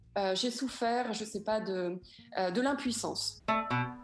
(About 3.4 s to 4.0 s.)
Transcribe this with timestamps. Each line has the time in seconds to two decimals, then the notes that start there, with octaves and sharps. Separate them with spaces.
3.48 A3
3.70 B2